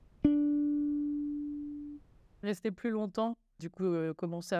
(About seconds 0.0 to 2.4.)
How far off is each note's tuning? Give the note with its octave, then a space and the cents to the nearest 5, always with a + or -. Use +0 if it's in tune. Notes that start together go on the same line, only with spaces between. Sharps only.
D4 -5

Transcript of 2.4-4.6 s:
rester plus longtemps. Du coup, euh, commencer à